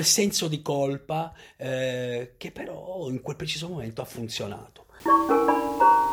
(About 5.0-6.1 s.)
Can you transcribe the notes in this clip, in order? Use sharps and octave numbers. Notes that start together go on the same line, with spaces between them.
E4 G4 D5 C#6
C#4 A4 A#4 G#5
D4 D5 G#5 B5
G4 C5 A#5